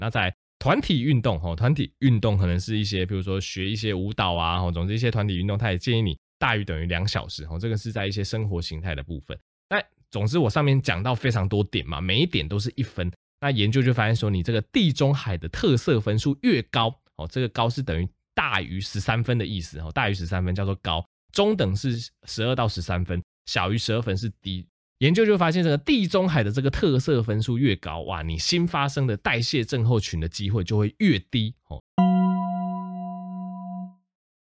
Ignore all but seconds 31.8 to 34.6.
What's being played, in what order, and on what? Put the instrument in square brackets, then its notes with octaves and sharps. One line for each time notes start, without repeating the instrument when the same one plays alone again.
[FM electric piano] F#3 F5 B5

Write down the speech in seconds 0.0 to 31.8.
那在团体运动哦，团体运动可能是一些，比如说学一些舞蹈啊，哦，总之一些团体运动，他也建议你大于等于两小时哦。这个是在一些生活形态的部分。那总之我上面讲到非常多点嘛，每一点都是一分。那研究就发现说，你这个地中海的特色分数越高哦，这个高是等于大于十三分的意思哦，大于十三分叫做高，中等是十二到十三分，小于十二分是低。研究就发现，这个地中海的这个特色分数越高，哇，你新发生的代谢症候群的机会就会越低哦。